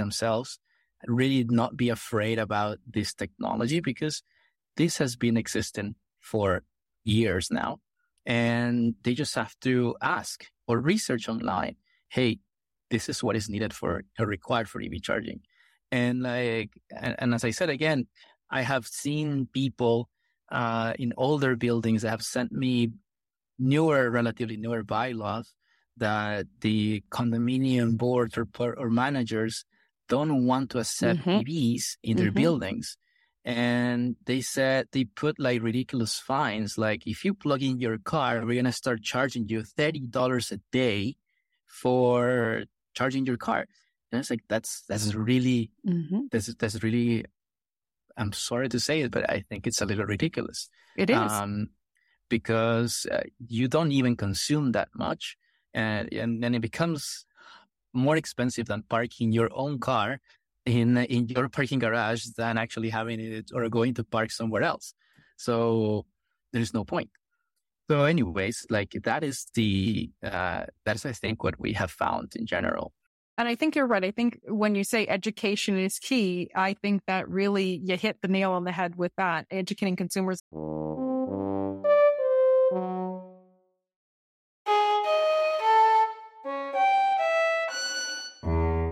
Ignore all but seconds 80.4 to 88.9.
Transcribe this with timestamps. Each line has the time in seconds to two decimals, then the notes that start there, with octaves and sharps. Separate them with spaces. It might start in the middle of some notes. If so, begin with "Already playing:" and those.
80.52 D#2
80.97 C4
81.27 G2
81.84 D5
82.19 C5
82.71 F#3
84.68 G#4
85.06 D#5
85.63 A4
86.46 C#4
86.75 G5
87.19 E5
87.70 F#6
88.43 E2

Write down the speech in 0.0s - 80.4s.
themselves, really not be afraid about this technology because this has been existing for years now. And they just have to ask or research online. Hey, this is what is needed for or required for EV charging. And like, and, and as I said again, I have seen people uh, in older buildings that have sent me newer, relatively newer bylaws that the condominium boards or, or managers don't want to accept mm-hmm. EVs in their mm-hmm. buildings. And they said they put like ridiculous fines. Like if you plug in your car, we're going to start charging you $30 a day for charging your car. And it's like, that's, that's really, mm-hmm. that's, that's really, I'm sorry to say it, but I think it's a little ridiculous. It is. Um, because uh, you don't even consume that much. And, and then it becomes more expensive than parking your own car in, in your parking garage than actually having it or going to park somewhere else. So there's no point. So anyways, like that is the, uh, that's, I think what we have found in general. And I think you're right. I think when you say education is key, I think that really you hit the nail on the head with that, educating consumers